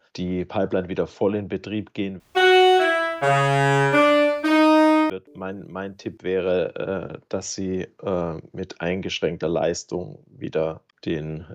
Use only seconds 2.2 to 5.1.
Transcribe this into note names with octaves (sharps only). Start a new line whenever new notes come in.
F#4
E4
C#3
D4
D#4